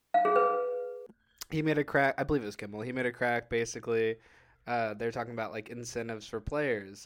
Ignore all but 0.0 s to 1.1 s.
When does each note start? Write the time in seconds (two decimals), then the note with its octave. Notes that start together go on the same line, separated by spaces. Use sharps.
0.14 F5
0.25 G#4
0.36 B4